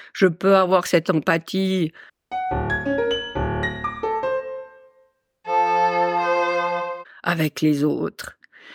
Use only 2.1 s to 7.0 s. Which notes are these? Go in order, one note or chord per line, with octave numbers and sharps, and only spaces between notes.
F#5
D1
G#6
C#4
A#4
F#7
D1
A#6
D6
A4
C5
F3 A4
C5